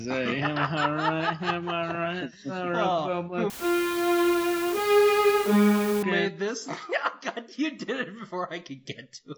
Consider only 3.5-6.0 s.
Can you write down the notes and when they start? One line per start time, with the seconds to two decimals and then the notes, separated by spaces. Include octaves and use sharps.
3.61 F4
4.75 G#4
5.48 G#3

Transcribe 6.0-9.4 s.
made this? oh, God, you did it before I could get to